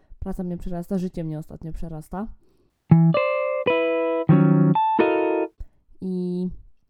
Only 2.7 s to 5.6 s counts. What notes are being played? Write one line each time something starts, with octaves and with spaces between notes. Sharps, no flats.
E3
C5 D5
E4 B4
D#3 F3 F#3 C#4
A5
E4 F#4 A4 A#4 D#5 F5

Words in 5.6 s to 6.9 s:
I